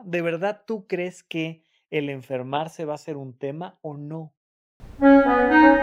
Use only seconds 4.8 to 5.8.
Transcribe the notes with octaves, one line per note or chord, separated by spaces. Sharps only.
C#4
B3
D#4
C#4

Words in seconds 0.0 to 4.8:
¿De verdad tú crees que el enfermarse va a ser un tema o no?